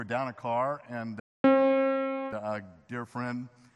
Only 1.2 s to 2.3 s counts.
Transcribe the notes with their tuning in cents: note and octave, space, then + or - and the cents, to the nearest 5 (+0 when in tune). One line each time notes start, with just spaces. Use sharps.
C4 +45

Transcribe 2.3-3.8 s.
a dear friend